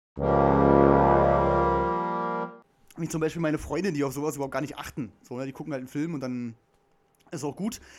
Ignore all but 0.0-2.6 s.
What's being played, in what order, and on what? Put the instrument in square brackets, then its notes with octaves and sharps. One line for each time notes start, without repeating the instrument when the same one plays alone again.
[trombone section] C#2 [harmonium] F3 G3 A#3